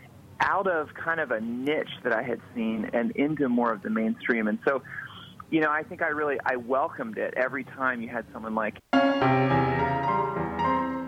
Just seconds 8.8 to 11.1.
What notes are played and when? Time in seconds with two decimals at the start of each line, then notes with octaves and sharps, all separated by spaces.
8.93 C#4 F5
9.21 C3 G5
9.50 E2 G#5
9.79 C#3 A#5
10.03 A#5
10.07 G3 C6
10.36 E2
10.59 A#5
10.64 C4 C6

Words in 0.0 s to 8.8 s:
out of kind of a niche that I had seen and into more of the mainstream. And so, you know, I think I really I welcomed it every time you had someone like